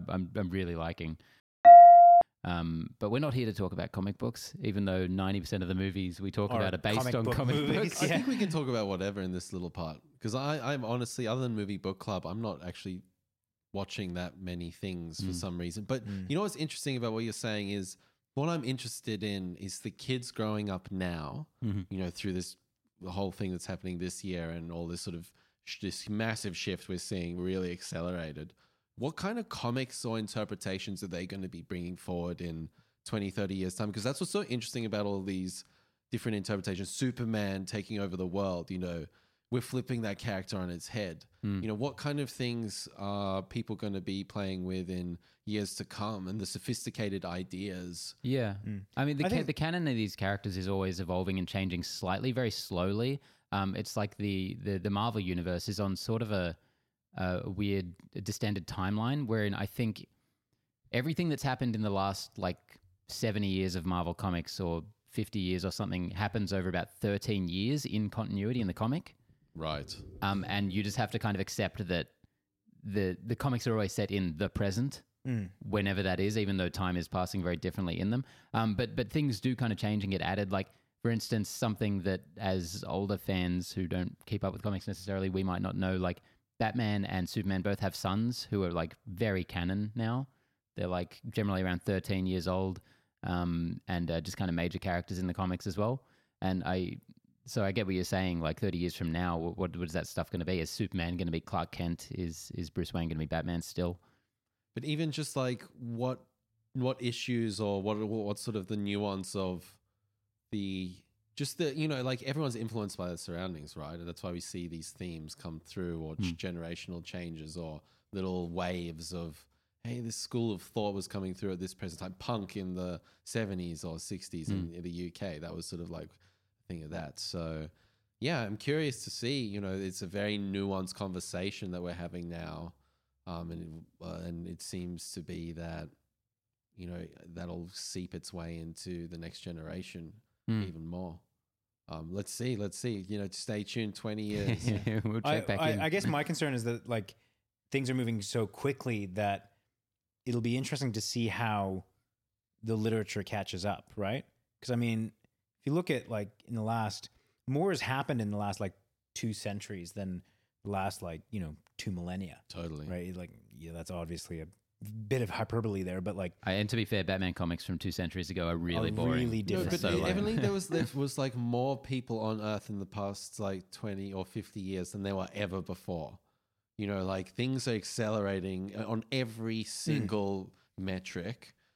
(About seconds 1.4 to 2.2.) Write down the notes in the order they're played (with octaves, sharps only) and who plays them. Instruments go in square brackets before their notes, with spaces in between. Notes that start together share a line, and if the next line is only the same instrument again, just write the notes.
[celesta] F5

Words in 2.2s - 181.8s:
Um, but we're not here to talk about comic books, even though 90% of the movies we talk Are about are based comic on book comic movies. books. I think we can talk about whatever in this little part because I, I'm honestly, other than movie book club, I'm not actually watching that many things for mm. some reason. But mm. you know what's interesting about what you're saying is what I'm interested in is the kids growing up now. Mm-hmm. You know, through this the whole thing that's happening this year and all this sort of sh- this massive shift we're seeing really accelerated. What kind of comics or interpretations are they going to be bringing forward in 20, 30 years time? Because that's what's so interesting about all these different interpretations. Superman taking over the world, you know, we're flipping that character on its head. Hmm. You know, what kind of things are people going to be playing with in years to come and the sophisticated ideas? Yeah, I mean the I ca- think- the canon of these characters is always evolving and changing slightly, very slowly. Um, it's like the, the the Marvel universe is on sort of a, a weird distended timeline, wherein I think everything that's happened in the last like seventy years of Marvel comics or fifty years or something happens over about thirteen years in continuity in the comic. Right. um, and you just have to kind of accept that the the comics are always set in the present, whenever that is, even though time is passing very differently in them. Um, but but things do kind of change and get added. Like for instance, something that as older fans who don't keep up with comics necessarily, we might not know. Like Batman and Superman both have sons who are like very canon now. They're like generally around thirteen years old, um, and uh, just kind of major characters in the comics as well. And I so I get what you're saying. Like 30 years from now, what, what is that stuff going to be? Is Superman going to be Clark Kent? Is is Bruce Wayne going to be Batman still? But even just like what what issues or what what sort of the nuance of the just the you know like everyone's influenced by their surroundings, right? And that's why we see these themes come through or hmm. ch- generational changes or little waves of hey, this school of thought was coming through at this present time. Punk in the 70s or 60s hmm. in, in the UK, that was sort of like thing of that. So yeah, I'm curious to see. You know, it's a very nuanced conversation that we're having now, um, and it, uh, and it seems to be that you know that'll seep its way into the next generation Hmm. even more. Um, let's see, let's see. You know, stay tuned. Twenty years. we'll check I, back I, in. I guess my concern is that like things are moving so quickly that it'll be interesting to see how the literature catches up, right? Because I mean, if you look at like in the last more has happened in the last like two centuries than the last like you know two millennia, totally. right? Like yeah, that's obviously a bit of hyperbole there, but like I, and to be fair, Batman comics from two centuries ago are really are boring. really No, different. but So, like- evidently there was there was like more people on Earth in the past like twenty or fifty years than there were ever before. You know, like things are accelerating on every single metric,